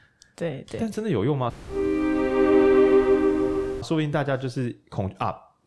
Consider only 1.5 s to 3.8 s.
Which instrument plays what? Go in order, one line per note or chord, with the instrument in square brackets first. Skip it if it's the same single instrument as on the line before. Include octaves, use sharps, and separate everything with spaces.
[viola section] C4 D#4 G4